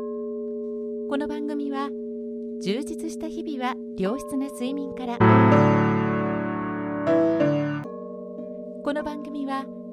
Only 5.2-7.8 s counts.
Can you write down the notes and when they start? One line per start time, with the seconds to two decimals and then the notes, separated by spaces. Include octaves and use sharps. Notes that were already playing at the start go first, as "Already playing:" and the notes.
Already playing: A2 F#3 A3
5.29 C3 C4
5.51 D3 D4
7.07 E3 E4
7.40 D3 D4